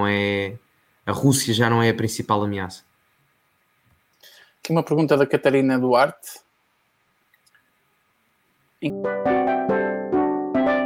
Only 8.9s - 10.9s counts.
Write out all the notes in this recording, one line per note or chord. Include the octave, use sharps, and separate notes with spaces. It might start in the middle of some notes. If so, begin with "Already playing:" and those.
Already playing: G3
B4 D5
C4 F#4 D5 F#5
E5 G5
G3 A4 C5
D4 F#4
C4 E5
D5